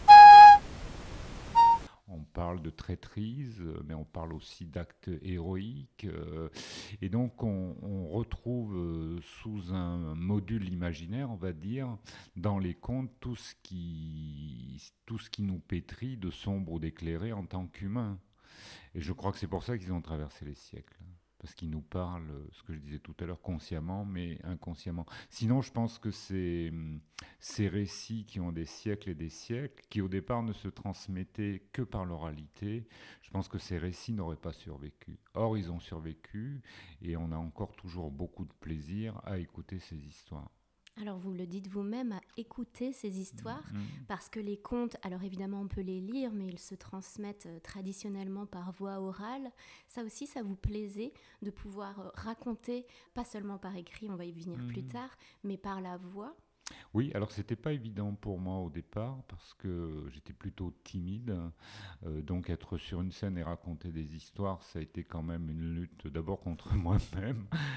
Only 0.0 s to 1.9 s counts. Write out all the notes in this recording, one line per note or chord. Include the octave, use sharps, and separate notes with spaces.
G#5
A#5